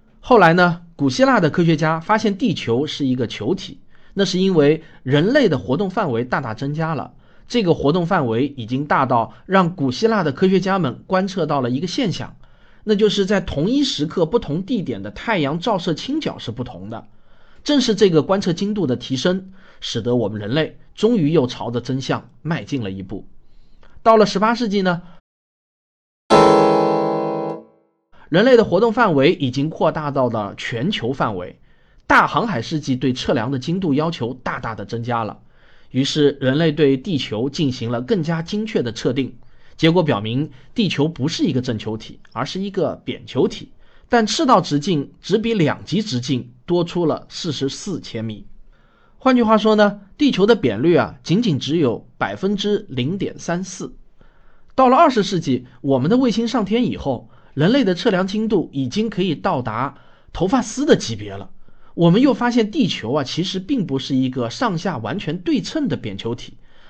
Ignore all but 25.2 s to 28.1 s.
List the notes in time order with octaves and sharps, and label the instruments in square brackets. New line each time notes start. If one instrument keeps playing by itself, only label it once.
[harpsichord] D#3 E3 G#3 C#4 A4